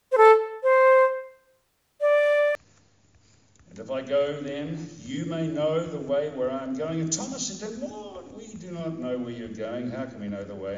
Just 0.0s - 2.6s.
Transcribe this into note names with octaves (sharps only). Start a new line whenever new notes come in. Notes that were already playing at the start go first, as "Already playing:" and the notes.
C5
A4
C5
D5